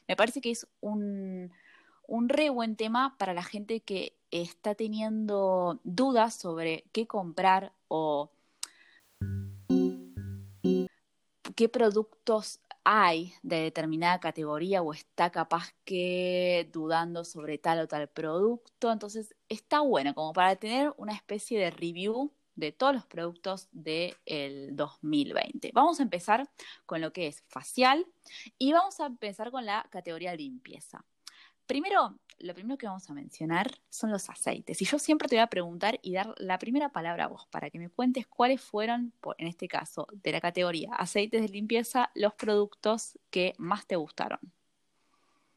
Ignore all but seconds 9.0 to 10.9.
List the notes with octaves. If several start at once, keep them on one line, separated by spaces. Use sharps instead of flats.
G2
F#3 C4 F#4
G2
F#3 C4 F#4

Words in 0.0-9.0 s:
Me parece que es un un re buen tema para la gente que está teniendo dudas sobre qué comprar o